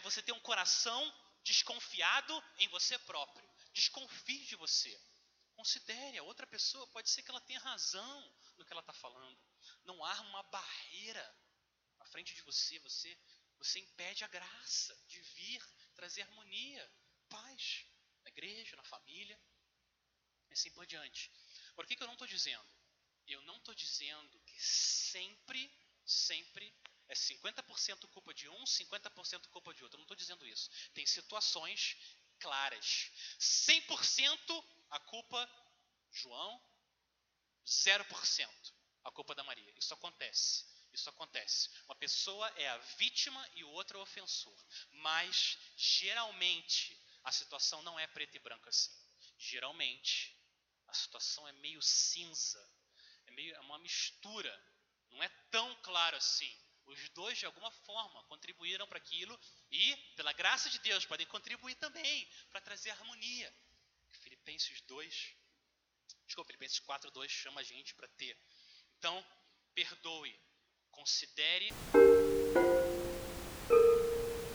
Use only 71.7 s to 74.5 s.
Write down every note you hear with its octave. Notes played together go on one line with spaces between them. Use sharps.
D4 G4 A#4
F4 C5 F#5
A4 A#4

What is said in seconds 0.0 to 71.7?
você ter um coração desconfiado em você próprio. Desconfie de você. Considere, a outra pessoa pode ser que ela tenha razão no que ela está falando. Não há uma barreira à frente de você. Você, você impede a graça de vir trazer harmonia, paz na igreja, na família, e assim por diante. Por que, que eu não estou dizendo? Eu não estou dizendo que sempre, sempre é 50% culpa de um, 50% culpa de outro. Eu não estou dizendo isso. Tem situações claras. 100% a culpa João, 0% a culpa da Maria. Isso acontece. Isso acontece. Uma pessoa é a vítima e o outro é o ofensor. Mas, geralmente, a situação não é preta e branca assim. Geralmente, a situação é meio cinza. É, meio, é uma mistura. Não é tão claro assim. Os dois, de alguma forma, contribuíram para aquilo e, pela graça de Deus, podem contribuir também para trazer harmonia. Filipenses 2, desculpa, Filipenses 4, 2 chama a gente para ter. Então, perdoe, considere